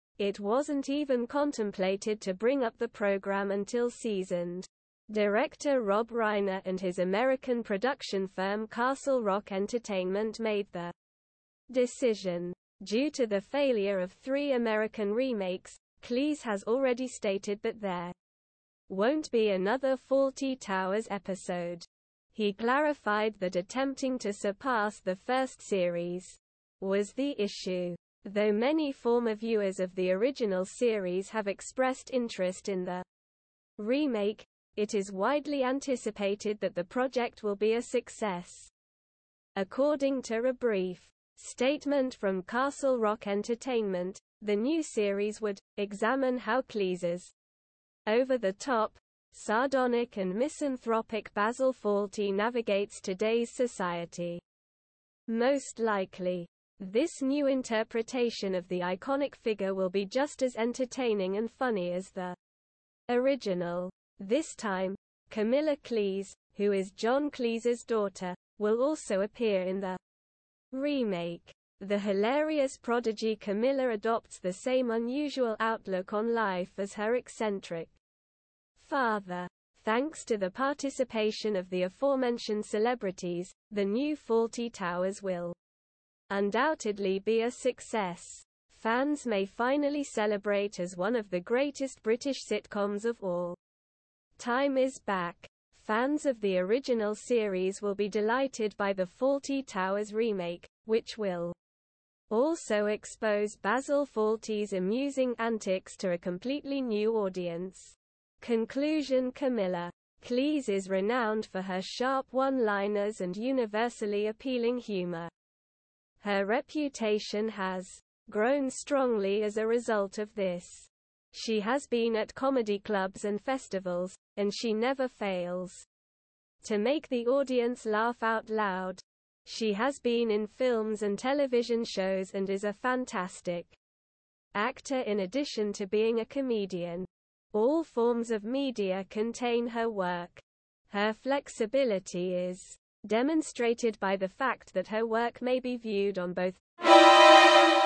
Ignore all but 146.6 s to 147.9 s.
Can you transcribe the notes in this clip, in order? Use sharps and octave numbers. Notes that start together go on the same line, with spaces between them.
E4 F4 D5 D#5 G5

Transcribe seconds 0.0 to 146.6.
It wasn't even contemplated to bring up the program until seasoned director Rob Reiner and his American production firm Castle Rock Entertainment made the decision. Due to the failure of three American remakes, Cleese has already stated that there won't be another Fawlty Towers episode. He clarified that attempting to surpass the first series was the issue. Though many former viewers of the original series have expressed interest in the remake, it is widely anticipated that the project will be a success. According to a brief statement from Castle Rock Entertainment, the new series would examine how Cleese's over the top, sardonic and misanthropic Basil Fawlty navigates today's society. Most likely, this new interpretation of the iconic figure will be just as entertaining and funny as the original. This time, Camilla Cleese, who is John Cleese's daughter, will also appear in the remake. The hilarious prodigy Camilla adopts the same unusual outlook on life as her eccentric father. Thanks to the participation of the aforementioned celebrities, the new Fawlty Towers will undoubtedly be a success. Fans may finally celebrate as one of the greatest British sitcoms of all. Time is back. Fans of the original series will be delighted by the Fawlty Towers remake, which will also expose Basil Fawlty's amusing antics to a completely new audience. Conclusion Camilla Cleese is renowned for her sharp one-liners and universally appealing humor. Her reputation has grown strongly as a result of this. She has been at comedy clubs and festivals, and she never fails to make the audience laugh out loud. She has been in films and television shows and is a fantastic actor in addition to being a comedian. All forms of media contain her work. Her flexibility is demonstrated by the fact that her work may be viewed on both